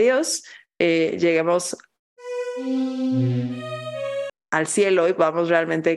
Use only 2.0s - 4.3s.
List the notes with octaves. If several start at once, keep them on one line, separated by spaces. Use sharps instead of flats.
B4
C4
B2
D#5
C#5